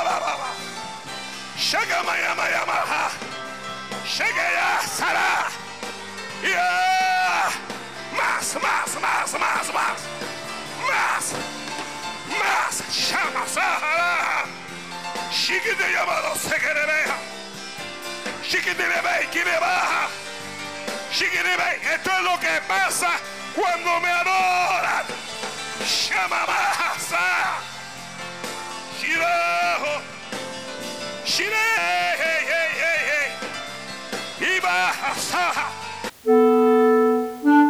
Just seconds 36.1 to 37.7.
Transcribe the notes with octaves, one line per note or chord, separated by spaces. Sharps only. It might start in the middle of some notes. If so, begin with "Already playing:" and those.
B3 A4
D4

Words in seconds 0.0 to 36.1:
ba, ba, ba! Shaka ma ya, ma ya, ma, ha! Shaka ya, sara! Ya! Mas, mas, mas, mas, mas! Mas! Mas! Chama, sara! Shigure ya, ba, do, sekere, ya! Kirebaja. Shigidebe. Esto es lo que pasa cuando me adoran. Shamamasa. Shirajo. Shire. Hey, hey, hey, hey. Ibahasa.